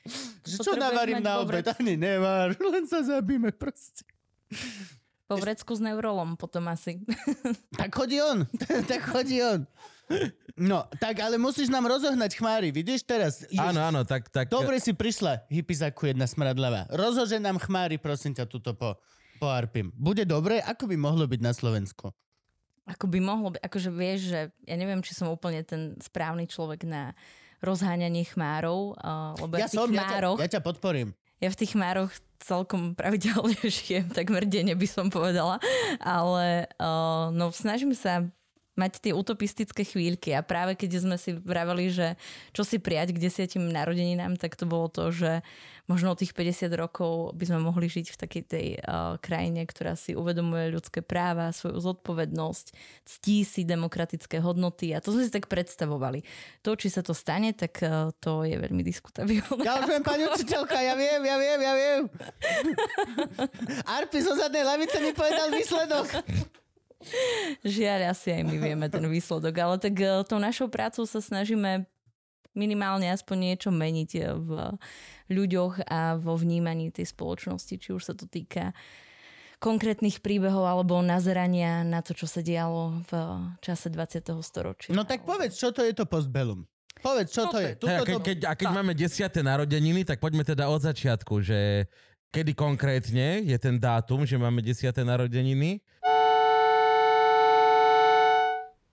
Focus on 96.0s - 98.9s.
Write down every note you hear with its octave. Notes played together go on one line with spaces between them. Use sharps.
A4 F#5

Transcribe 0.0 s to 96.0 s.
Že čo navarím na obed? Ani nevár, len sa zabíme, proste. Po vrecku s neurolom potom asi. Tak chodí on, tak chodí on. No, tak ale musíš nám rozohnať chmáry, vidíš teraz? Jež- Áno, áno, tak, tak Dobre si prišla, hypizaku jedna smradlavá. Rozhože nám chmári, prosím ťa, tuto po, po Arpim. Bude dobre? Ako by mohlo byť na Slovensku? Ako by mohlo byť, akože vieš, že ja neviem, či som úplne ten správny človek na rozháňanie chmárov, uh, lebo ja, Ja som, ja ťa, chmároch, ja ťa podporím. ja v tých chmároch celkom pravidelne žijem, takmer denne by som povedala, ale uh, no snažím sa mať tie utopistické chvíľky a práve keď sme si vraveli, že čo si prijať k desiatim narodeninám, tak to bolo to, že možno o tých 50 rokov by sme mohli žiť v takej tej uh, krajine, ktorá si uvedomuje ľudské práva, svoju zodpovednosť, ctí si demokratické hodnoty a to sme si tak predstavovali. To, či sa to stane, tak uh, to je veľmi diskutabilné. Ja už viem, pani učiteľka, ja viem, ja viem, ja viem. Arpi zo zadnej lavice mi povedal výsledok. Žiaľ, asi aj my vieme ten výsledok, ale tak eh, tou našou prácou sa snažíme minimálne aspoň niečo meniť eh, v ľuďoch a vo vnímaní tej spoločnosti, či už sa to týka konkrétnych príbehov alebo nazerania na to, čo sa dialo v čase 20. storočia. No tak povedz, čo to je to postbellum? Povedz, čo to je. Hej, a Tuto keď, to... keď, a keď máme desiate narodeniny, tak poďme teda od začiatku, že kedy konkrétne je ten dátum, že máme desiate narodeniny